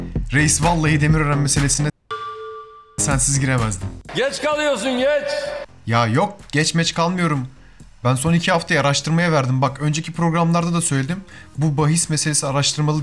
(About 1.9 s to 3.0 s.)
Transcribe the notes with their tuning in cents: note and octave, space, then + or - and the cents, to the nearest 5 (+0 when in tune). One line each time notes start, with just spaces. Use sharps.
A4 +0 D6 -5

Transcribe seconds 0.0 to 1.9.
Reis vallahi Demirören meselesine